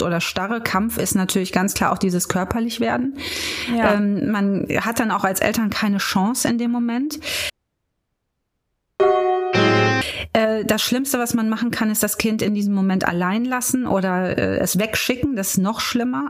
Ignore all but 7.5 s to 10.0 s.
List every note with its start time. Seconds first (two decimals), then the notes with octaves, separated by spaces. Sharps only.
9.00 F#4 G4 D#5 F#5
9.54 A2 F#3 G#3 C4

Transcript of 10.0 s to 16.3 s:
Äh, das Schlimmste, was man machen kann, ist das Kind in diesem Moment allein lassen oder äh, es wegschicken. Das ist noch schlimmer.